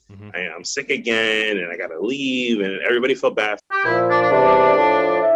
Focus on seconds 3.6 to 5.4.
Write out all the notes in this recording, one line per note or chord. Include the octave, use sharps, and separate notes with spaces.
G4
A#2 F3 E4
D4
D4
E2 C3 G3 D4
A2 F3
E4